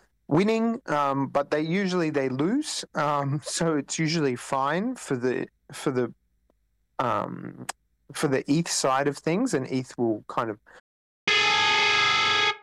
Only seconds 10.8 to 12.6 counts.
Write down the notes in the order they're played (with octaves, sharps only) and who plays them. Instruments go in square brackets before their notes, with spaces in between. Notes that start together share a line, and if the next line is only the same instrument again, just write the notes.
[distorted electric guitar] G#4 A4